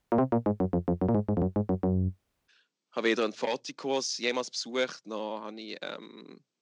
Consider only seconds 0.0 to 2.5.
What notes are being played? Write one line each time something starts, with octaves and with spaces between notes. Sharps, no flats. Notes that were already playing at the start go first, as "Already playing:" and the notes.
A#2
C3
A#2
G#2
F#2
F2
F2
F#2
A#2
G#2
G#2
F2
F#2
G#2
F#2
F#2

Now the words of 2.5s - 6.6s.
habe weder einen Fotokurs jemals besucht, noch habe ich ähm,